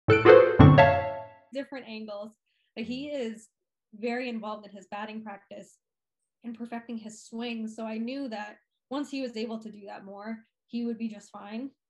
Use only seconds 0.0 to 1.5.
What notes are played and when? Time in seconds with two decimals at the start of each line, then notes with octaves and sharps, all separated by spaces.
0.08 A2 A4 F#6 D7
0.25 F4 F#4 G#4 A4 B4 C5
0.59 F#2 A2 D3 C4 D4 C#6
0.78 C#5 E5 F5 A5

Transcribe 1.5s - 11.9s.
different angles. But he mm-hmm. is very involved in his batting practice and perfecting his swing. So I knew that once he was able to do that more, he would be just fine.